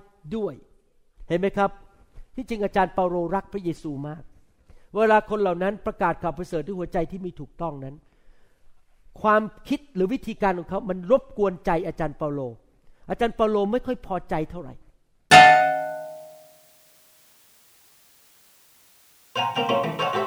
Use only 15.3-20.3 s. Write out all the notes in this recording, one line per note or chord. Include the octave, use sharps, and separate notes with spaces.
D#5 F5 F#5 A5
C5 F5 F#5 G#5 A#5
A#3 C4 F5 G5
A3 A#3 C4 C#4 F4
E3 A3
A4 C5 C#5 D#5 F5 F#5
F#4 G4 A4 C5 E5